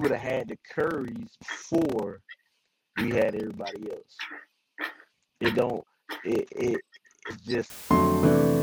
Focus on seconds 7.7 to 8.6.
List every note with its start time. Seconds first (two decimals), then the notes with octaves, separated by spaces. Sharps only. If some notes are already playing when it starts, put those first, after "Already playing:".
7.90 F2 D3 F#3 A3 C6
8.23 C3 E3 A3 D4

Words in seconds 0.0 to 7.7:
would have had the Currys before we had everybody else. It don't it, it it's just